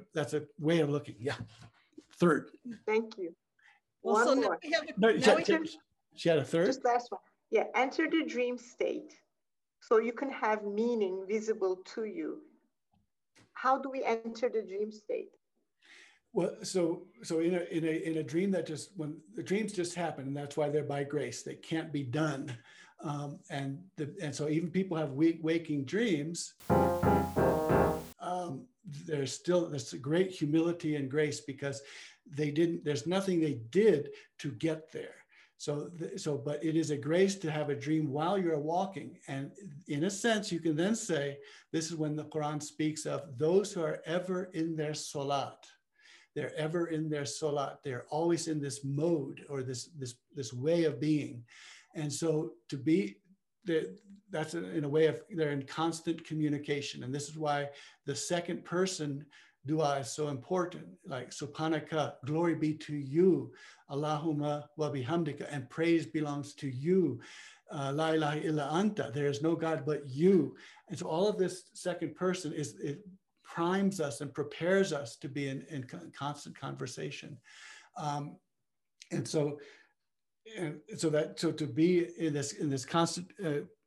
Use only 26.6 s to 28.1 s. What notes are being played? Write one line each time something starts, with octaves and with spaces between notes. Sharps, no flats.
F2 C#3 E3 F3 G3
F2 C#3 E3 G3
E1 D2 C3 D#3 F3
E1 D2 C3 F3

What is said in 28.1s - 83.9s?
Um, there's still there's great humility and grace because they didn't. There's nothing they did to get there. So, so, but it is a grace to have a dream while you're walking. And in a sense, you can then say, this is when the Quran speaks of those who are ever in their salat. They're ever in their salat. They're always in this mode or this, this, this way of being. And so to be, that's in a way of, they're in constant communication. And this is why the second person dua is so important. Like subhanaka, glory be to you, Allahumma wa bihamdika, and praise belongs to you. Uh, La ilaha illa anta, there is no God but you. And so all of this second person is it primes us and prepares us to be in, in constant conversation. Um, and so, and so that so to be in this in this constant uh,